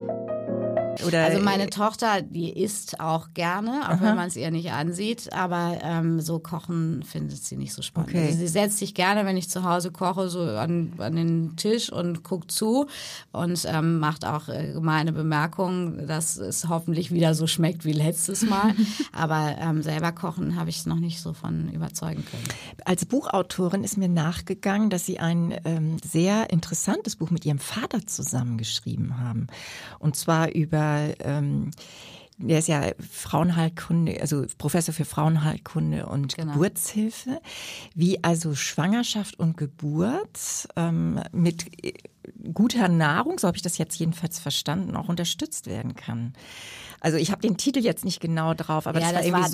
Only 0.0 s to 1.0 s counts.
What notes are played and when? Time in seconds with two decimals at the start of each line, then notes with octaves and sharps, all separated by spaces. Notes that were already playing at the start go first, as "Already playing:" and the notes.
Already playing: A#2 G3 C4 A#4
0.09 E5
0.28 D#5
0.47 A#2 G3 C4 C#5
0.62 D#5
0.77 E5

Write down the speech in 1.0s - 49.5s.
Oder also meine Tochter, die isst auch gerne, auch Aha. wenn man es ihr nicht ansieht, aber ähm, so kochen findet sie nicht so spannend. Okay. Also sie setzt sich gerne, wenn ich zu Hause koche, so an, an den Tisch und guckt zu und ähm, macht auch äh, gemeine Bemerkungen, dass es hoffentlich wieder so schmeckt wie letztes Mal. aber ähm, selber kochen habe ich es noch nicht so von überzeugen können. Als Buchautorin ist mir nachgegangen, dass Sie ein ähm, sehr interessantes Buch mit Ihrem Vater zusammengeschrieben haben haben. Und zwar über ähm, der ist ja Frauenheilkunde, also Professor für Frauenheilkunde und genau. Geburtshilfe, wie also Schwangerschaft und Geburt ähm, mit guter Nahrung, so habe ich das jetzt jedenfalls verstanden, auch unterstützt werden kann. Also ich habe den Titel jetzt nicht genau drauf, aber ja, das, das war, irgendwie